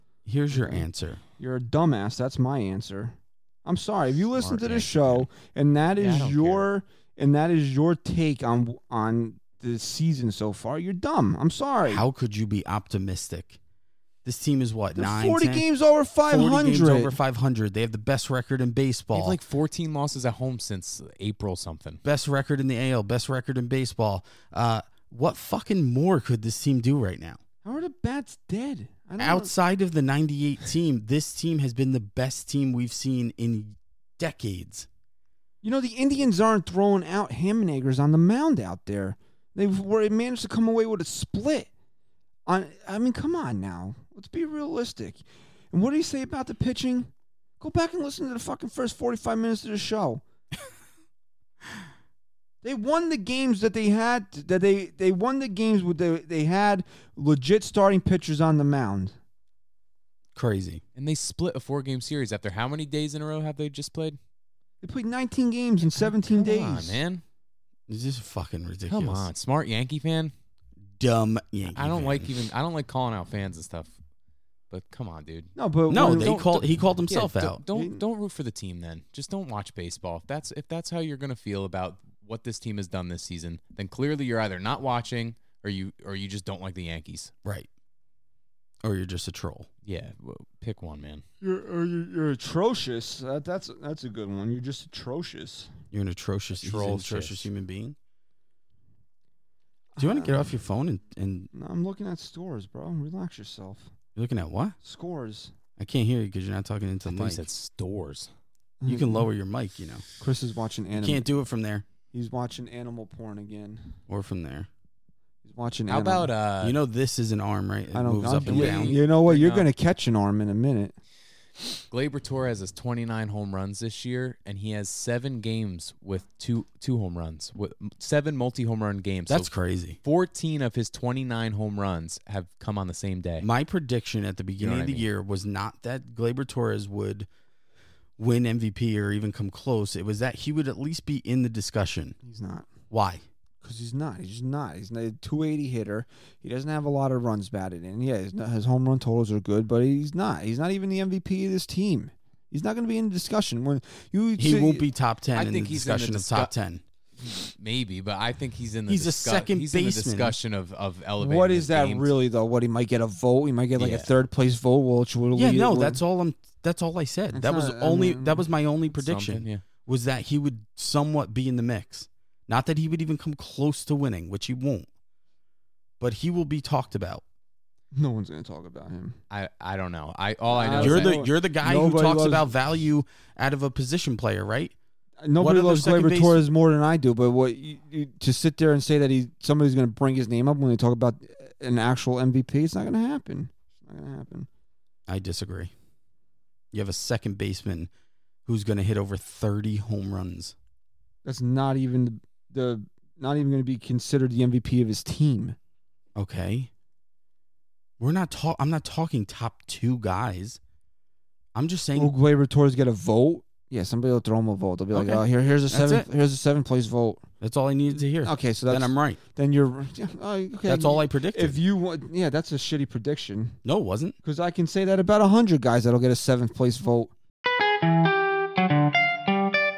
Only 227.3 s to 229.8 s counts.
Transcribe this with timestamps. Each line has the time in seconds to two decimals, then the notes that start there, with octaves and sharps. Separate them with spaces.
227.46 B4
227.61 G#4
227.82 E3
228.05 G4
228.58 F#3
228.70 D3
228.95 F5
229.28 G3
229.54 D5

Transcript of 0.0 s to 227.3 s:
Here's your answer. You're a dumbass. That's my answer. I'm sorry. If you listen Smart to this Yankee show and that Yeah, I is don't your and that is your take on on the season so far, you're dumb. I'm sorry. How could you be optimistic? This team is what They're nine, 40 10? games over 40 games 500. over 500. They have the best record in They baseball. have like 14 losses at home since April something. best record in the AL, best record in baseball. Uh, what fucking more could this team do right now? How are the bats dead? I don't Outside of the 98 team, this team has been the best team we've seen in decades. You know, the Indians aren't throwing out Hammonagers on the mound out there. They've were managed to come away with a split. On, I mean, come on now. Let's be realistic. And what do you say about the pitching? Go back and listen to the fucking first 45 minutes of the show. they won the games that they had that they they won the games with the, they had legit starting pitchers on the mound. Crazy. And they split a four game series after how many days in a row have they just played? They played 19 games in 17 Come days. on, man. This is fucking ridiculous. Come on. Smart Yankee fan. Dumb Yankee. I don't fan. like even I don't like calling out fans and stuff. But come on, dude. No, but No, when- they don't- called. He called himself Yeah, out. Don't don't, don't root for the team then. Just don't watch baseball. If that's if that's how you're gonna feel about what this team has done this season, then clearly you're either not watching or you or you just don't like the Yankees. Right. Or you're just a troll. Yeah, well, pick one, man. You're or you're, you're atrocious. That, that's that's a good one. You're just atrocious. You're an atrocious, he's an Atrocious. atrocious human being. Do you want to uh, get off your phone and, and No, I'm looking at scores, bro. Relax yourself. you're looking at what? Scores. I can't hear you because you're not talking into I the thought you mic. said stores. You can lower your mic, you know. Chris is watching You animal. can't do it from there He's watching animal porn again. or from there. He's watching. How animal. about uh you know, this is an arm, right? It I don't. moves I'll up and do it. down. You know what? You're up- gonna catch an arm in a minute. Gleyber Torres has 29 home runs this year, and he has seven games with two two home runs, with seven multi home run games. That's so crazy. 14 of his 29 home runs have come on the same day. My prediction at the beginning what of I the mean? year was not that Gleyber Torres would win MVP or even come close. It was that he would at least be in the discussion. He's not. Why? Because he's not. He's not. He's not a 280 hitter. He doesn't have a lot of runs batted in. Yeah, his, his home run totals are good, but he's not. He's not even the MVP of this team. He's not going to be in the discussion when you. He say- won't be top 10 I in think the he's in the discussion of top 10. Maybe, but I think he's in the He's a second he's in the discussion of of elevating. What his that game. really though? What he might get a vote? He might get like Yeah. a third place vote, which would Yeah, lead- no, would- that's all I'm that's all I said. It's that was not- I only mean, that was my only prediction. Yeah. Was that he would somewhat be in the mix. Not that he would even come close to winning, which he won't. But he will be talked about. no one's going to talk about him. I I don't know. I all I know. You're that- the no- you're the guy who talks loves- about value out of a position player, right? Nobody loves second Gleyber base- Torres more than I do, but what you, you, to sit there and say that he somebody's going to bring his name up when they talk about an actual MVP, it's not going to happen. It's not going to happen. I disagree. You have a second baseman who's going to hit over 30 home runs. That's not even the, not even going to be considered the MVP of his team. Okay. We're not talk I'm not talking top 2 guys. I'm just saying Will Gleyber Torres get a vote? Yeah, somebody will throw him a vote. They'll be like, Okay. "Oh, here, here's a That's it. here's a seventh place vote." that's all I needed to hear. Okay, so that's then I'm right. then you're yeah, oh, okay. That's all I predicted. If you want, yeah, that's a shitty prediction no, it wasn't. because I can say that about hundred guys that'll get a seventh place vote.